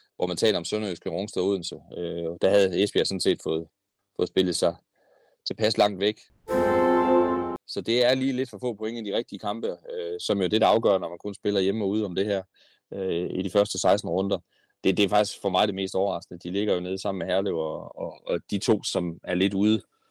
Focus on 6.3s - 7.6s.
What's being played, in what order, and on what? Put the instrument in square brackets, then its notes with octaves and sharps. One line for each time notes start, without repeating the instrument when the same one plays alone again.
[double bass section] F#2 G#3 C4 [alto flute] F4 [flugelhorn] A4 [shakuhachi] C5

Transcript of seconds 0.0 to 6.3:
hvor man taler om Sønderjysk Rungsted og Odense. Øh, der havde Esbjerg sådan set fået, fået spillet sig tilpas langt væk.